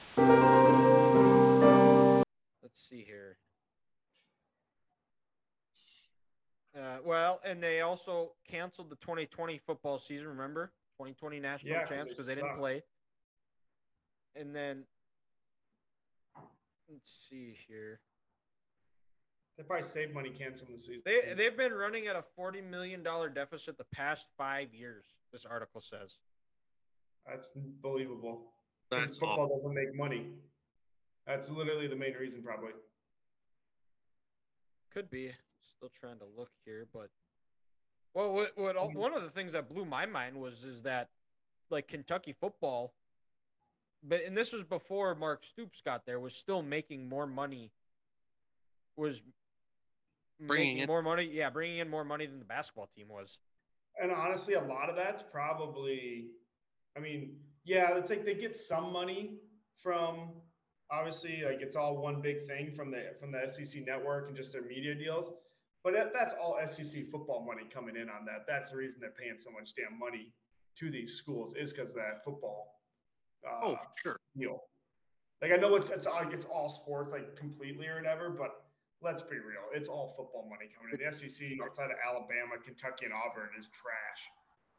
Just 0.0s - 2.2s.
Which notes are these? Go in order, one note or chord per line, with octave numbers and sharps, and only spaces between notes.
C3 A#3 G4
A#4
C5
C5
C3 A#3 C5
C3 G3 A#3
C3 G3 A#3 D5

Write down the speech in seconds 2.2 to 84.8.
Let's see here. Uh, well, and they also canceled the 2020 football season. Remember, 2020 national Yeah, champs because they didn't play. And then let's see here. They probably saved money canceling the season. They they've been running at a 40 million dollar deficit the past five years. This article says. That's unbelievable. 'Cause That's football awful. doesn't make money. That's literally the main reason, probably. Could be. Still trying to look here, but well, what, what one of the things that blew my mind was is that like Kentucky football, but and this was before Mark Stoops got there, was still making more money. Was Bringing in- more money, yeah, bringing in more money than the basketball team was. And honestly, a lot of that's probably, I mean, yeah, it's like they get some money from Obviously, like it's all one big thing from the from the SEC network and just their media deals. But that, that's all SEC football money coming in on that. That's the reason they're paying so much damn money to these schools is because of that football. Uh, Oh, for sure. deal. Like I know it's it's all it's all sports like completely or whatever, but let's be real, it's all football money coming in. The SEC outside of Alabama, Kentucky, and Auburn is trash